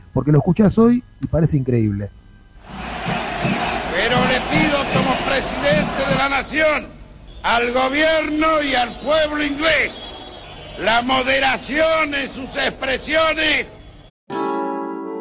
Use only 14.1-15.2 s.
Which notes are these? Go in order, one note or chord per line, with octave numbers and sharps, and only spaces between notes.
F#3 G3 A3 C#4 E4
F#3 A3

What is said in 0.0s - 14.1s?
porque lo escuchás hoy y parece increíble. De la nación al gobierno y al pueblo inglés la moderación en sus expresiones